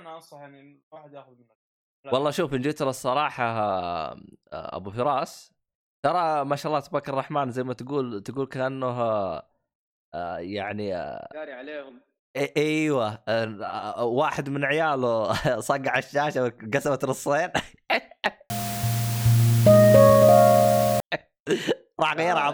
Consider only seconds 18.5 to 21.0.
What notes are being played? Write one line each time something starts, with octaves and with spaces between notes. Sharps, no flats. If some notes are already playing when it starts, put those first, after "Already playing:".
Already playing: A#2 G#3 F5
A#2
A#2
G#3 D#5
C#5
A#2
D#5
F5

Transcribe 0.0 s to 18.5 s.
أنا أنصح يعني الواحد ياخذ منه والله شوف ان جيت الصراحة آه، أبو فراس ترى ما شاء الله تبارك الرحمن زي ما تقول تقول كأنه آه، آه، يعني آه، داري عليهم. إي- إيوه آه، واحد من عياله صقع الشاشة وقسمت نصين.